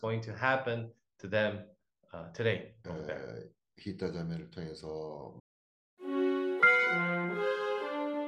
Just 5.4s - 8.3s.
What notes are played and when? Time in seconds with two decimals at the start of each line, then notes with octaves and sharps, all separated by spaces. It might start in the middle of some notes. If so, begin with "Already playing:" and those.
6.03 C#4 F#4
6.63 B4 F#5 F6 C7
6.94 F3
7.34 G#4 C5
7.84 D4